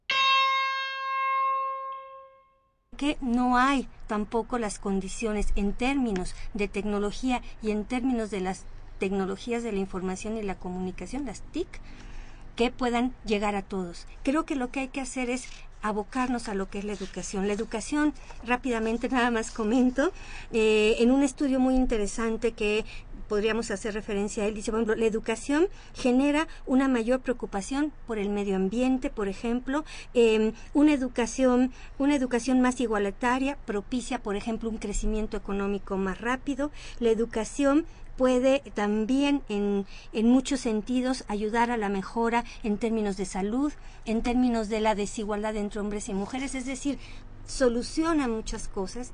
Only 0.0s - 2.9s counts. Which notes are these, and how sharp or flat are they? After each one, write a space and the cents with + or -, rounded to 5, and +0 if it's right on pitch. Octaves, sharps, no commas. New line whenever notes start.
C5 +40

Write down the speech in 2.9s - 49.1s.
que no hay tampoco las condiciones en términos de tecnología y en términos de las tecnologías de la información y la comunicación, las TIC, que puedan llegar a todos. Creo que lo que hay que hacer es abocarnos a lo que es la educación. La educación, rápidamente nada más comento, eh, en un estudio muy interesante que podríamos hacer referencia a él, dice, por ejemplo, la educación genera una mayor preocupación por el medio ambiente, por ejemplo, eh, una educación, una educación más igualitaria propicia, por ejemplo, un crecimiento económico más rápido. La educación puede también en, en muchos sentidos ayudar a la mejora en términos de salud, en términos de la desigualdad entre hombres y mujeres, es decir, soluciona muchas cosas